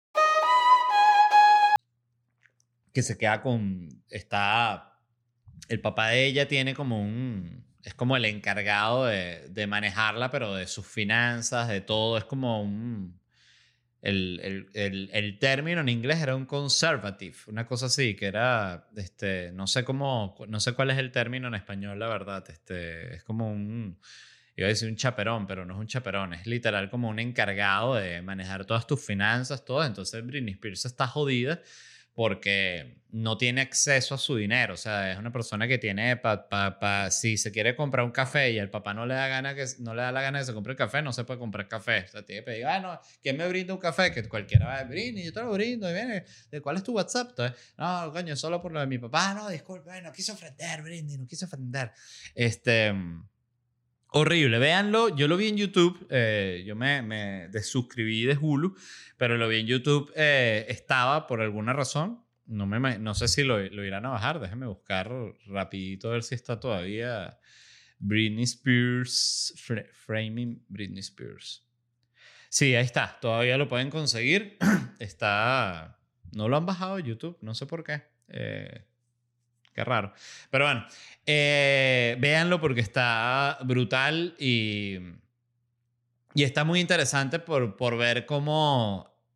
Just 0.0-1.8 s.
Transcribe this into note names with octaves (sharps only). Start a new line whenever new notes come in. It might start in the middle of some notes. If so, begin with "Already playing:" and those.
D#5
B5
G#5
G#5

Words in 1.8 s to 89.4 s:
que se queda con, está, el papá de ella tiene como un, es como el encargado de, de manejarla, pero de sus finanzas, de todo, es como un, el, el, el, término en inglés era un conservative, una cosa así, que era, este, no sé cómo, no sé cuál es el término en español, la verdad, este, es como un, iba a decir un chaperón, pero no es un chaperón, es literal como un encargado de manejar todas tus finanzas, todo, entonces Britney Spears está jodida porque no tiene acceso a su dinero. O sea, es una persona que tiene, pa, pa, pa- si se quiere comprar un café y el papá no le da gana que no le da la gana que se compre el café, no se puede comprar café. O sea, tiene que pedir, ah, no, ¿quién me brinda un café? Que cualquiera va a brindar, yo te lo brindo, y viene, ¿de cuál es tu WhatsApp? Entonces, no, coño, solo por lo de mi papá, "Ah, no, disculpe, no quise ofender, Brindy, no quise ofender. Este... Horrible, véanlo. Yo lo vi en YouTube. eh, yo me, me desuscribí de Hulu, pero lo vi en YouTube. eh, estaba por alguna razón. No, me, no sé si lo, irán a bajar. Déjenme buscar rapidito a ver si está todavía Britney Spears. Fra- framing Britney Spears. Sí, ahí está. Todavía lo pueden conseguir. está... No lo han bajado de YouTube. No sé por qué. Eh, qué raro. Pero bueno, eh, véanlo porque está brutal y, y está muy interesante por, por ver cómo